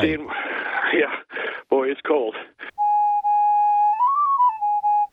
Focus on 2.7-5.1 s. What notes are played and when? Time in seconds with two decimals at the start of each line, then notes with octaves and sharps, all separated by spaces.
2.78 G#5
3.23 G#5
3.93 A5
3.99 B5
4.07 C#6
4.15 D6
4.25 C#6
4.38 B5
4.49 A5
4.60 G#5
4.83 G#5